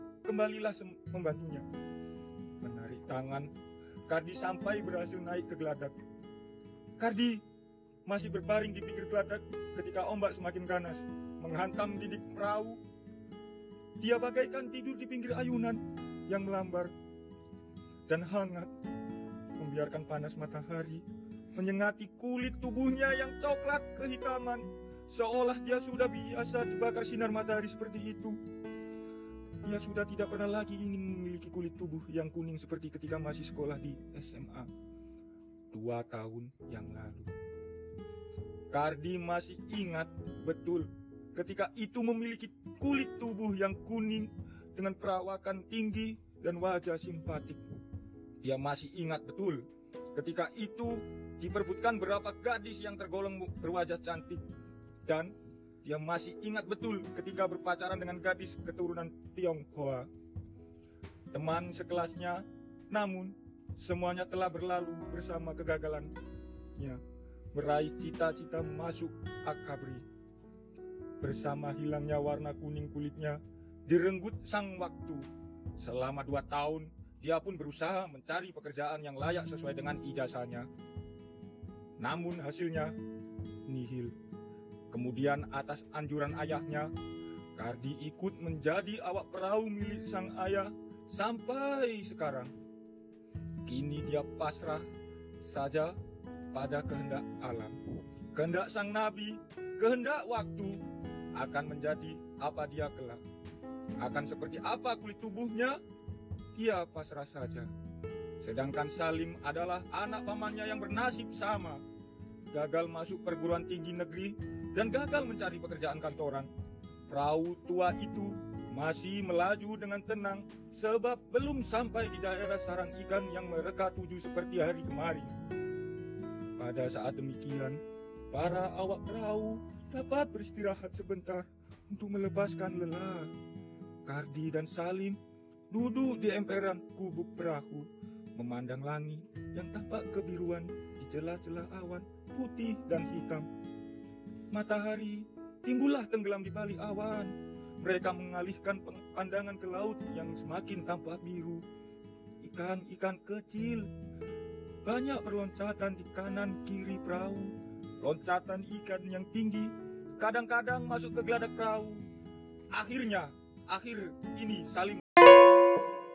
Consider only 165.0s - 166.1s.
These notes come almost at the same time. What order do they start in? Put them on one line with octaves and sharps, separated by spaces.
F4 B4 C#5